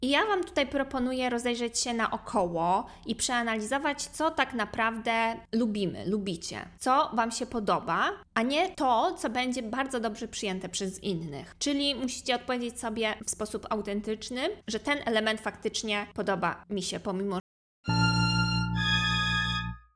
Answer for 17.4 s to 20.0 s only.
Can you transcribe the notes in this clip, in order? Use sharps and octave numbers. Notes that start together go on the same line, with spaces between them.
A#1 A5 F6
D#6 G#6 A6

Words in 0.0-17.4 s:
I ja Wam tutaj proponuję rozejrzeć się naokoło i przeanalizować, co tak naprawdę lubimy, lubicie, co Wam się podoba, a nie to, co będzie bardzo dobrze przyjęte przez innych. Czyli musicie odpowiedzieć sobie w sposób autentyczny, że ten element faktycznie podoba mi się, pomimo